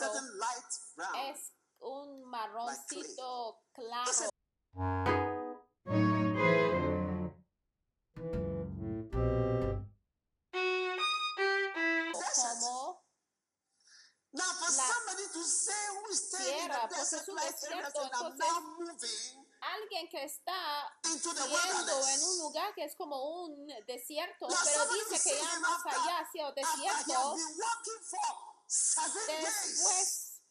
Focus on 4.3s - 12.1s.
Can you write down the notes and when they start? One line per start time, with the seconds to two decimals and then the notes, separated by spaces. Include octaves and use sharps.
4.76 F#2
5.06 B3 D#4 G#4
5.88 F#2 A2 D#4 C#5
6.35 E3 G#4 B4 C5
6.75 F2 D3 F#3
8.16 D#3 E3
8.33 C#2 F#2
8.74 A2
9.13 A#1 B2 C4 G4
9.61 G1
10.54 F#4
11.00 D#6
11.37 G4
11.75 E4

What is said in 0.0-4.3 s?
certain light brown. Es un marroncito claro,